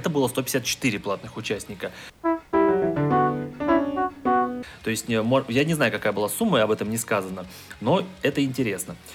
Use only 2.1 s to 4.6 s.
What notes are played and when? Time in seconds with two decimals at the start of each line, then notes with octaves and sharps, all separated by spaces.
2.25 E4
2.53 G3 E4 G4
2.68 F#3 F#4
2.82 E3 E4
2.96 D3 D4
3.11 B3 F#4
3.60 D4
3.68 C#4 E4
3.97 F#4
4.25 B3 F#4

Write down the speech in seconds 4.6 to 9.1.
То есть я не знаю, какая была сумма, и об этом не сказано, но это интересно.